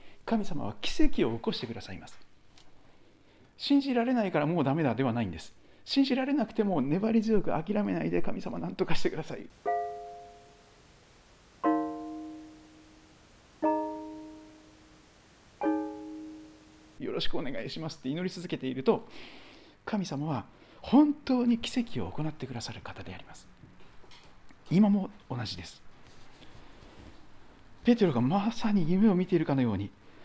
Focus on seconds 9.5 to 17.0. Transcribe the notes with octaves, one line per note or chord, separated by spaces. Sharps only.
G#4 C5 F5
D#4 A#4 C#5 F5 C6
D#4 G#4 D#5 A#5
D#4 G#4 C#5 G#5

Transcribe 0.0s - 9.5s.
神様は奇跡を起こしてくださいます。信じられないからもうダメだではないんです。信じられなくても粘り強く諦めないで神様何とかしてください。